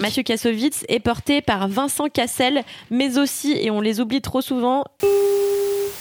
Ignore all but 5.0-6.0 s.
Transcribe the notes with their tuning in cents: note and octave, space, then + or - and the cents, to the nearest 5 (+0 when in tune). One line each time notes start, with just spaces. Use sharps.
G4 +40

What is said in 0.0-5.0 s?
Mathieu Kassovitz et porté par Vincent Cassel, mais aussi, et on les oublie trop souvent,